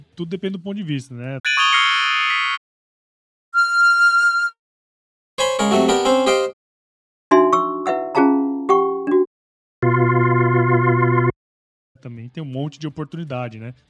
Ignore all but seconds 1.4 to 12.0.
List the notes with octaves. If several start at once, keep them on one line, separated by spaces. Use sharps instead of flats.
F#6 G#6 A6 D7 D#7 F#7
C#6 D#6 G#6 F7 G7
E6 F6 A#6 C7 C#7 G7
B6
F6
C5 C#5 G#5 B5 C6
C#3 G#3 A#4 C#5
C3 F#3 A3 F#4
B3 D4 G4 A#4
C4 C#4 C5
G4 C5 D#5 F5 G5
D4 D#4 F#4 E5 G#5 C6
C#6 E6
E4 B4 E5 F#5 E6
C#4 F4 G#4 F5 A5 A#5
G4 F#5 G5 C#6
D4 F#4
B2 F4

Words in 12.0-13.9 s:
Também tem um monte de oportunidade, né?